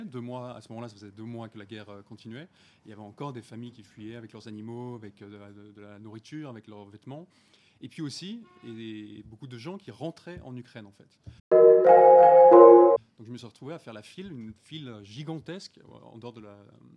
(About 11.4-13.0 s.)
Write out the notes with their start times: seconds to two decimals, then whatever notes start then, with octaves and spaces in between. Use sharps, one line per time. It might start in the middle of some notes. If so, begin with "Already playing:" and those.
11.51 F#4 A#4 D#5
11.85 C5 F5 G#5
12.19 C5 F5 G#5
12.51 F4 A#4 C#5 G#5 C6